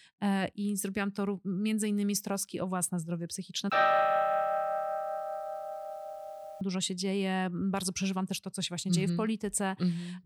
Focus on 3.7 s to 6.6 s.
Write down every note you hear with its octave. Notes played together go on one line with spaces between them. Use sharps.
D5 D#5 G5 E6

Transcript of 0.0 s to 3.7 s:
e, i zrobiłam to między innymi z troski o własne zdrowie psychiczne.